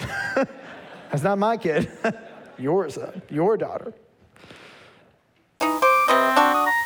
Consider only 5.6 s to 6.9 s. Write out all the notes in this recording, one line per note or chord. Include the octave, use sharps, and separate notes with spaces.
E3 D#4
C5 D6
C3 C4 B4 D#5
D4 F#4
D#6
A#5